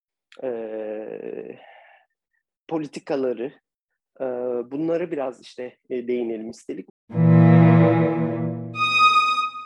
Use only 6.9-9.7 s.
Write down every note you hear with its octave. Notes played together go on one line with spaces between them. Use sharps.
A#2 E3
D#6